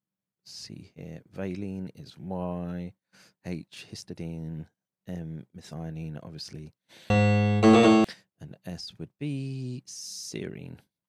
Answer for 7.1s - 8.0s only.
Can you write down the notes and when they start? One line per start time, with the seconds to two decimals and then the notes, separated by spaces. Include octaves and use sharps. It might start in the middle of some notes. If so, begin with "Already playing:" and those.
Already playing: G#2
7.63 A2
7.74 A#2
7.84 A2